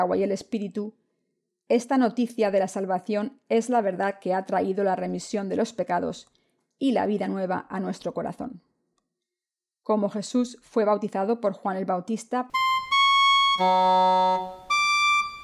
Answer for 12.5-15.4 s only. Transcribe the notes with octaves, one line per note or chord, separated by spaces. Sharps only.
C6
C#6
F#3
D6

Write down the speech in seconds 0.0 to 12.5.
agua y el Espíritu, esta noticia de la salvación es la verdad que ha traído la remisión de los pecados y la vida nueva a nuestro corazón. Como Jesús fue bautizado por Juan el Bautista